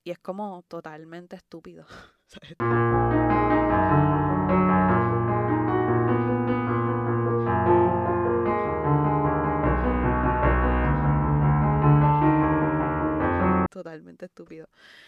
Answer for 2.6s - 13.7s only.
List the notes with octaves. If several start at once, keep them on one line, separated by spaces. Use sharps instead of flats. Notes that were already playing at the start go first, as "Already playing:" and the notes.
Already playing: A#2
A#2
A#1
D#4
G#3
D#4
F#2
D3
F#2
F#3
F#3
F#2
A#2
A#2
G#3
D#4
F#4
A#2
B3
B3
B3
A#2
B3
A#2
A#3
F#2
F3
F3
F4
A#3
G#3
D#2
D3
G#3
D#2
G#3
B1
B3
B2
B2
B1
B3
D2
D2
D3
D2
G#3
D3
D4
D#3
D#2
D#2
D#2
D#3
F2
F#3